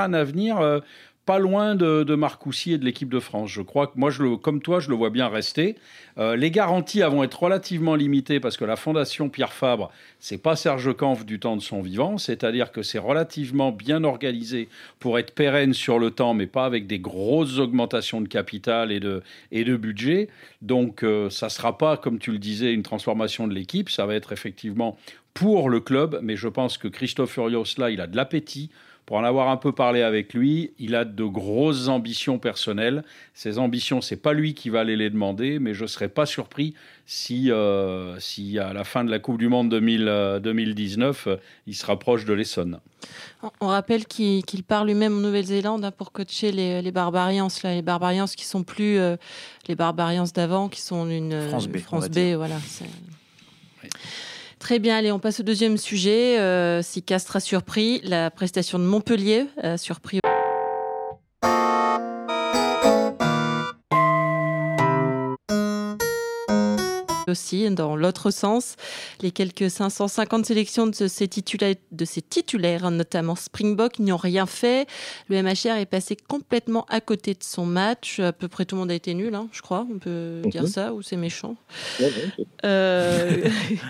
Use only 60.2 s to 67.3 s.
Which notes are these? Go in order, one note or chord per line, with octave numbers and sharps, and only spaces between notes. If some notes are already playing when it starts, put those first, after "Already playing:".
A4 C5 F#5 G5 A#5
A#3 C4 F4 F#4 A4 D#5
E4 A#4 D#6
B3 G#4
A3 C#4 B4
A#2 D#3 B4 D6 F6
D#3 E5 C6
C3 B5
G#3
A#4
G#2
F#4
E4